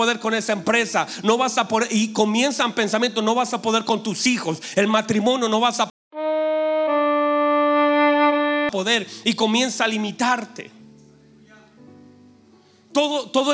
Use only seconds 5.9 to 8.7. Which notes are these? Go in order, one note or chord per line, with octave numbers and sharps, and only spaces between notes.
D#4
D4
D4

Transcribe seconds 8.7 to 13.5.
poder y comienza a limitarte. Todo,